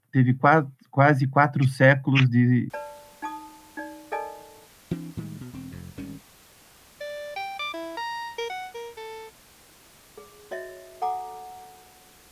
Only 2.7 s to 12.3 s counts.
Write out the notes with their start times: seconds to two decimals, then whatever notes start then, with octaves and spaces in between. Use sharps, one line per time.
2.73 B4 D5 A5
3.22 D#4 A5 D#6
3.77 D#4 D5
4.12 A4 A#4 D5 D#5 G#5 A5
4.91 E3 C4 D4
5.17 A2 D#3 G3 G#3
5.41 B2
5.53 E1 C4
5.72 F1 F2
5.97 G#1 D#3 G3 C#4
7.01 D5
7.36 G5
7.59 D6
7.74 E4
7.97 A#5
8.38 A#4
8.50 F#5
8.75 A#4
8.97 A4
10.18 G#4
10.51 F#4 C#5 D#5 E5
11.02 A4 F#5 G#5 A#5 D6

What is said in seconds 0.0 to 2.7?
teve quase, quase quatro séculos de